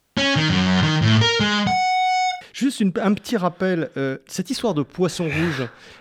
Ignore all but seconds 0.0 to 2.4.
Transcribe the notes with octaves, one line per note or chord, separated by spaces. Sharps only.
C#4
D#3
F#2
D#3
A2
A#4
G#3
F#5